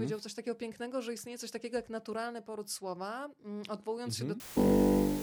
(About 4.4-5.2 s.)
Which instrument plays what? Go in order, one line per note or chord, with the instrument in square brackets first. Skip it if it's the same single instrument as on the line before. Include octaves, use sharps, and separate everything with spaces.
[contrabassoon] G1